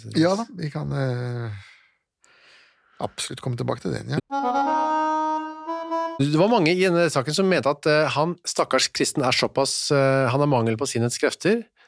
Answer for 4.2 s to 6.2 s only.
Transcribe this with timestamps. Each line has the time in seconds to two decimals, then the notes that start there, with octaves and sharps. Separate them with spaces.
4.31 C#4
4.43 B3
4.53 C#4
4.66 D#4
5.67 E4
5.90 E4